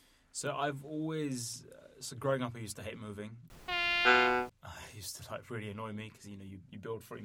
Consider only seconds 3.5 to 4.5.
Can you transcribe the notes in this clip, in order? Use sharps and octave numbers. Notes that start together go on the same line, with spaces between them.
F4
B2